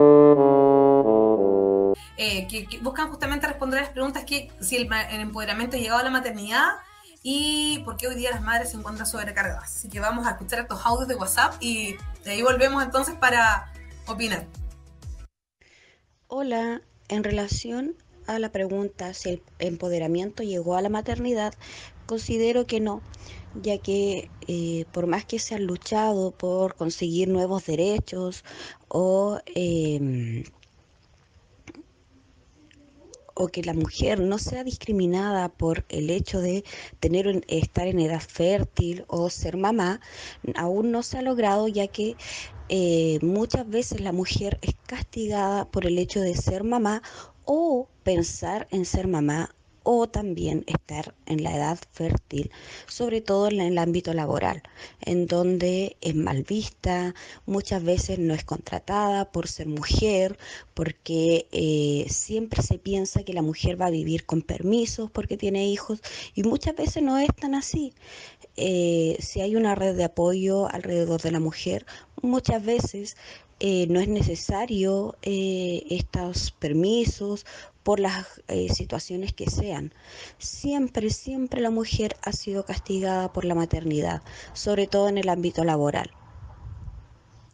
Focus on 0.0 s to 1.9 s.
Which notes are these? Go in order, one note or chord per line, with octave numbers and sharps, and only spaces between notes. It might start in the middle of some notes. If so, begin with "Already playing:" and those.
Already playing: D3
C#3
A2
G2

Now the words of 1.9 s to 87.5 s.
eh, que, buscan justamente responder a las preguntas que si el, empoderamiento ha llegado a la maternidad y por qué hoy día las madres se encuentran sobrecargadas. Así que vamos a escuchar estos audios de WhatsApp y de ahí volvemos entonces para opinar. Hola, en relación a la pregunta si el empoderamiento llegó a la maternidad, considero que no, ya que eh, por más que se han luchado por conseguir nuevos derechos o, em, o que la mujer no sea discriminada por el hecho de tener estar en edad fértil o ser mamá, aún no se ha logrado ya que eh, muchas veces la mujer es castigada por el hecho de ser mamá o pensar en ser mamá o también estar en la edad fértil, sobre todo en el ámbito laboral, en donde es mal vista, muchas veces no es contratada por ser mujer, porque eh, siempre se piensa que la mujer va a vivir con permisos porque tiene hijos y muchas veces no es tan así. Eh, si hay una red de apoyo alrededor de la mujer, muchas veces eh, no es necesario estos permisos por las eh, situaciones que sean. Siempre, siempre la mujer ha sido castigada por la maternidad, sobre todo en el ámbito laboral.